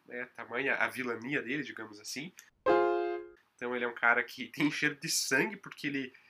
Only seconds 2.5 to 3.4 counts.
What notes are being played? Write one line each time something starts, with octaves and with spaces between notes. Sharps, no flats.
F4 G#4 C5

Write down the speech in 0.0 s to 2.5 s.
né, tamanha a vilania dele, digamos assim.